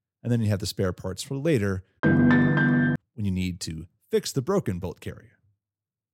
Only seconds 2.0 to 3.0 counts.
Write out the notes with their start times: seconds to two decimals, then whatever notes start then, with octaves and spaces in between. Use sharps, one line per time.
2.03 G1 G2 E3 B3 G6
2.31 A6
2.57 G6